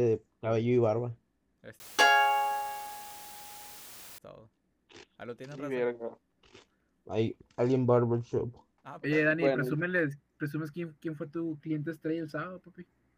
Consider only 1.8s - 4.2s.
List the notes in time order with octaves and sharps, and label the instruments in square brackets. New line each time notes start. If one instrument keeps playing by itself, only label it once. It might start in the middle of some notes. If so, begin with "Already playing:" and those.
[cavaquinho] G#4 C#5 F5 G#5